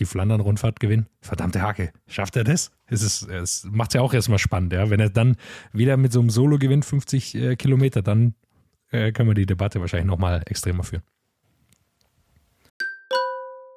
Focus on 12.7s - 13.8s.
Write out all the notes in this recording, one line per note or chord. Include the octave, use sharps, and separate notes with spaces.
G6
C5 B5 F#6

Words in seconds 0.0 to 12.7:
Flandern-Rundfahrt gewinnen? Verdammte Hacke. Schafft er das? Es, ist, es macht ja auch erstmal spannend, ja. Wenn er dann wieder mit so einem Solo gewinnt, 50 äh, Kilometer, dann äh, können wir die Debatte wahrscheinlich nochmal extremer führen.